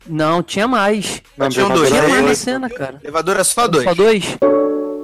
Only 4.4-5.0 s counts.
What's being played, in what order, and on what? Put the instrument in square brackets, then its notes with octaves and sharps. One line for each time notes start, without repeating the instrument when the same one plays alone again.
[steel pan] D4 F#4 A4 C#5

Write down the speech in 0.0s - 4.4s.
Não, tinha mais. Não, elevador dois. Tinha era mais na dois. cena, cara. Elevador é só dois. Só dois?